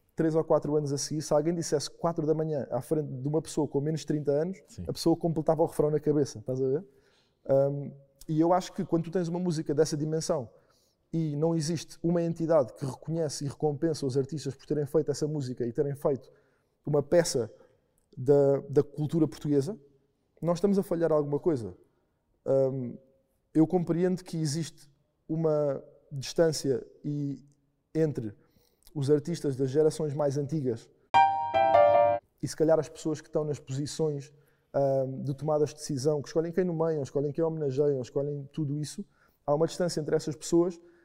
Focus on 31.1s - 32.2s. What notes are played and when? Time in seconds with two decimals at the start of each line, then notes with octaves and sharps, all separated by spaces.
31.14 G5 A#5
31.54 E5 G5
31.74 D5 F5
31.94 D5 F5